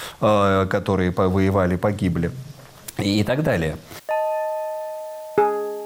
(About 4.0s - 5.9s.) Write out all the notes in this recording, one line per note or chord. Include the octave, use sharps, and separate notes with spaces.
D#5 A5
G#4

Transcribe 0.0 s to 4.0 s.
э, которые воевали, погибли и так далее.